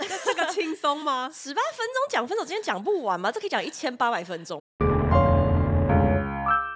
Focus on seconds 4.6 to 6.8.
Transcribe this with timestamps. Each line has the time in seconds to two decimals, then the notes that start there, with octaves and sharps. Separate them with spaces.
4.81 E1 D2 G#4 D6
5.11 F2 C#5 F5 C6
5.89 C#2
6.46 D6 E6 G6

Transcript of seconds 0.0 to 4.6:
这个轻松吗？十八分钟讲分手，今天讲不完吗？这可以讲一千八百分钟。